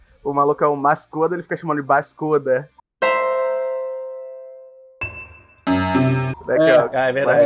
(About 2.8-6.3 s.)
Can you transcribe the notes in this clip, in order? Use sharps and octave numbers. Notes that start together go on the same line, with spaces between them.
C5 E5 A#5
E7
F#2
C3